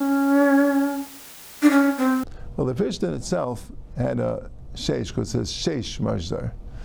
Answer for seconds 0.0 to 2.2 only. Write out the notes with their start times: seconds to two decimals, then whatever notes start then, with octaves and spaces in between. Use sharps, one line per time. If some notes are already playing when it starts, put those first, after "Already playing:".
Already playing: C#4
1.62 D4
1.70 C#4
1.98 C4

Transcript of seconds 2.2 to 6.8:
Well, the pishtan itself had a sheish, because it says sheish Moshzar.